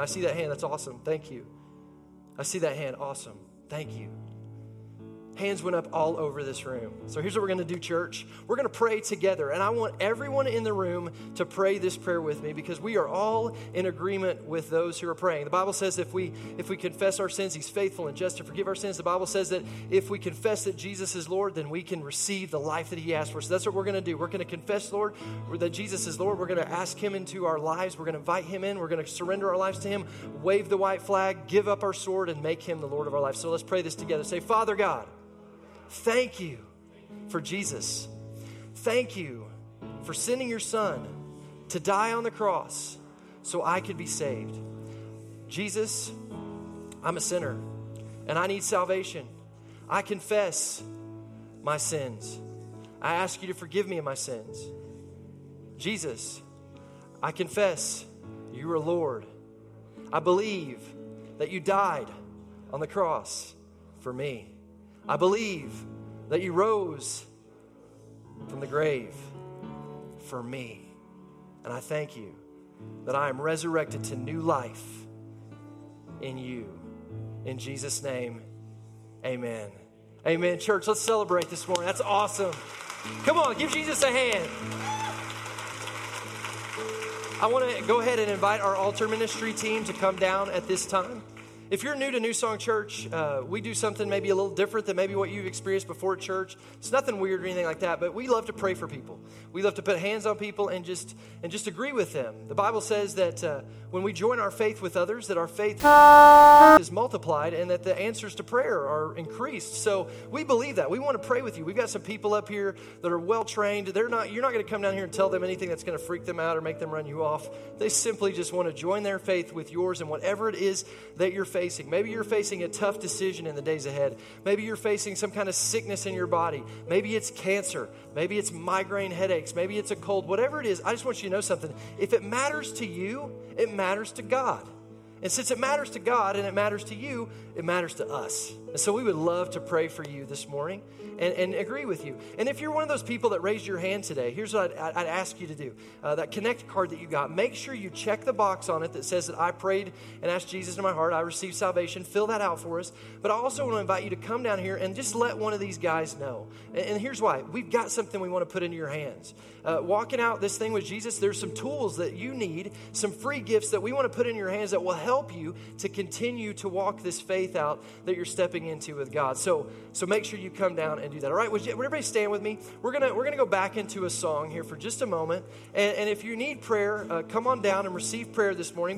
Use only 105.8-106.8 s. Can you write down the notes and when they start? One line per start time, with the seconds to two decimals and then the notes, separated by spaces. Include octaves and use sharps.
105.84 D4
106.60 D#4